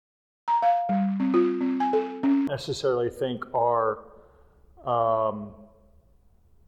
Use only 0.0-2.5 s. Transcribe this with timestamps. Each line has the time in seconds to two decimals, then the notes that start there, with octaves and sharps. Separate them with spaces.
0.48 A#5
0.62 F5
0.89 G3
1.20 C4
1.34 F4
1.61 C4
1.80 G#5
1.93 A4
2.23 C#4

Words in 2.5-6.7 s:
necessarily think are um,